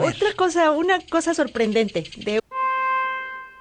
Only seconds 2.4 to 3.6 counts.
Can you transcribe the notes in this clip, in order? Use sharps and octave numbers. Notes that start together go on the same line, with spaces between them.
C5